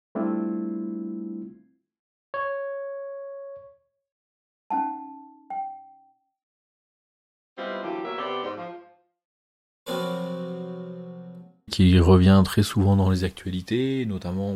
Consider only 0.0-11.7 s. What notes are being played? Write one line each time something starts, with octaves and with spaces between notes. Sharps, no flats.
G3 A3 C4 D4 E4 F4
C#5
C#4 D#4 F#5 A5
G5
G3 G#3 B3 C4 E4 F4
D3 E3 F#3 A#3 G4
B2 F#3 A#3 A#4 C#5 E5
C3 B3 C4 G4 D5
G#2
F3
C3 F3 F#3 C4 A#4 B4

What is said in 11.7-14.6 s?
qui revient très souvent dans les actualités, notamment